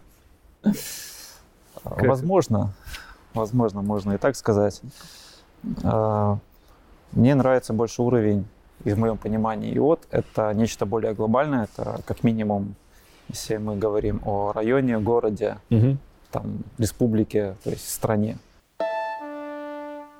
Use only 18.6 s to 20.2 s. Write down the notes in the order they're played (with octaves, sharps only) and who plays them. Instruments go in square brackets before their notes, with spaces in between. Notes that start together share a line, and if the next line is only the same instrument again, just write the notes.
[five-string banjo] E5 [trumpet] A5
[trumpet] D4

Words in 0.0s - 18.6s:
Возможно, возможно, можно и так сказать. А, мне нравится больше уровень, и в моем понимании, иот— это нечто более глобальное, это как минимум, если мы говорим о районе, городе, угу. там, республике, то есть стране,